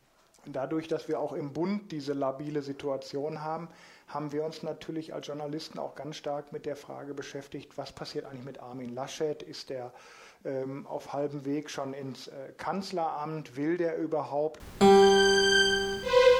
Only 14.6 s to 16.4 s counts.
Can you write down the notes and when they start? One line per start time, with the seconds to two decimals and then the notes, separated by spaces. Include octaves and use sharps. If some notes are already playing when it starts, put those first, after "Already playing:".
14.81 G3 G6
16.01 B4 C5